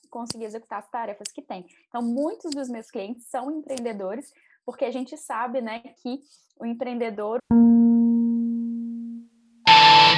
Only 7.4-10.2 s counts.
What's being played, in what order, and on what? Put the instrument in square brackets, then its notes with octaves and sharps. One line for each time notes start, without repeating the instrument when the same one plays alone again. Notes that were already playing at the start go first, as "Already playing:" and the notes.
[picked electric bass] A#3
[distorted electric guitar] D3 E3 [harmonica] A5